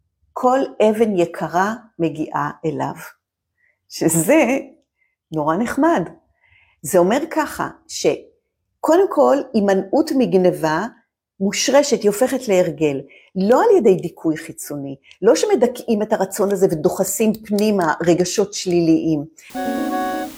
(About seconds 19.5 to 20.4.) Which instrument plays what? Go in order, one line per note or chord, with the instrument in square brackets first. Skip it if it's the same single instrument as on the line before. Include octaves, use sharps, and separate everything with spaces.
[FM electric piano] C4 [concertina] F#4 C#5 F#5
[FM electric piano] A#3 C#4
C4 D#4
[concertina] F#4 C#5 F#5
[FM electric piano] D#4